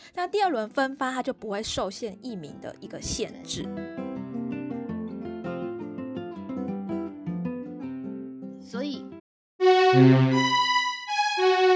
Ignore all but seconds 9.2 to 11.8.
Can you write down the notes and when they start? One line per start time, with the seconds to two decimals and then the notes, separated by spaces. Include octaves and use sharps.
9.59 F#4
9.92 C3
10.30 B5
11.06 G#5
11.36 F#4